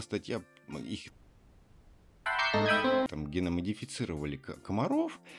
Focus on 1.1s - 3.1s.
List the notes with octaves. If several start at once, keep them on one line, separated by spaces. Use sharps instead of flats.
E5 F#5 G5 A5 B5 C6
A#5 C#6 D6 E6 G6 C7
G#2 A3 D#4 A5 A#6
E5 G5 B5 D#6 G6 G#6
C4